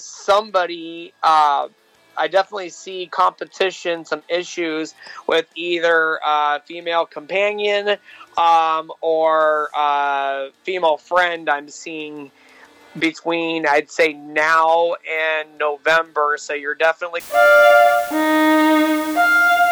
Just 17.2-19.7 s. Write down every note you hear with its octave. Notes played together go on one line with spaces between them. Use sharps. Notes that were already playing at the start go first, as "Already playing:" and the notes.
D5 F5
D#4
F5